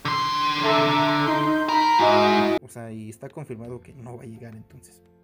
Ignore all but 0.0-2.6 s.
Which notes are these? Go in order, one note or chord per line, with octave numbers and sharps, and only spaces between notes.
D3 C6
A4 E5 A#5
D#4 C6 G6
A#4 B5
G#2 E4 F#4 D#5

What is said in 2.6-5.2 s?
O sea, y está confirmado que no va a llegar entonces.